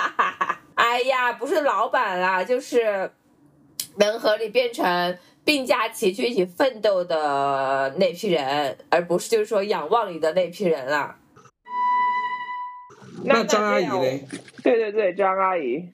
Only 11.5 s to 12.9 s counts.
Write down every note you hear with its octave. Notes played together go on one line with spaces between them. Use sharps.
B5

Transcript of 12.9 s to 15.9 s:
那张阿姨这样嘞？对对对，张阿姨。